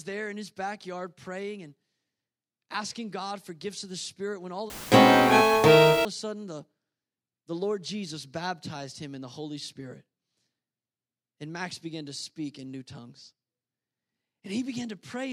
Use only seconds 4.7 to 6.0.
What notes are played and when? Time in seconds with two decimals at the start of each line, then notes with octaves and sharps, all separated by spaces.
4.92 B2 G#3 C4 C#4 D#4
5.29 A3 G#5
5.64 D#3 A#4 E5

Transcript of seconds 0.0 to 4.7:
there in his backyard praying and asking God for gifts of the Spirit when all of